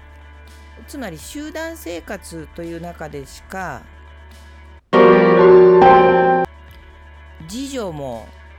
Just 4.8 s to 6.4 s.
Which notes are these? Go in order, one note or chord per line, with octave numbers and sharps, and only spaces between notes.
F3 G3 B3 F4 F#4 A#4 C#6 D6
G4
F#4 C#5 A5 C6
C4 G5